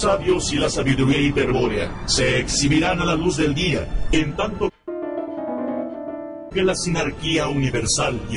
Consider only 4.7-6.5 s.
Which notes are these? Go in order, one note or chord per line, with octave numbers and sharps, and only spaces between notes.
D#4 F4
D4 E4
D4 E4
D4 E4
C#4 D#4
B3 C#4
C4 D4
C#4 D#4
E4
D#4
D4 E4
D4 E4